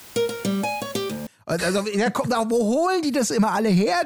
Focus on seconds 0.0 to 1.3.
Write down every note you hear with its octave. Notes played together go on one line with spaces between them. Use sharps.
A#4
A#4
G3
G#5
C#5
G4
D2